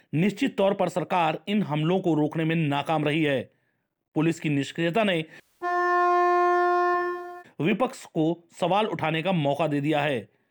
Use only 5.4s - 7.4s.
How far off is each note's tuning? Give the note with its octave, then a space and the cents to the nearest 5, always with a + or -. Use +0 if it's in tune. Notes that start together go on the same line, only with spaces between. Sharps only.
F4 +25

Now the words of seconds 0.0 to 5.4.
निश्चित तौर पर सरकार इन हमलों को रोकने में नाकाम रही है। पुलिस की निष्क्रियता ने